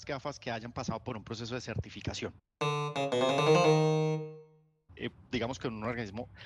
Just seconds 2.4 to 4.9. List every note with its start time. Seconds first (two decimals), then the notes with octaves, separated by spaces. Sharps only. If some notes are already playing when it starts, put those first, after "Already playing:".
2.61 D3
2.96 C#3
3.12 B2
3.21 C3
3.29 C#3
3.38 D3
3.47 D#3
3.55 F3
3.64 D#3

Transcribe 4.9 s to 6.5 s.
Eh, digamos que un organismo,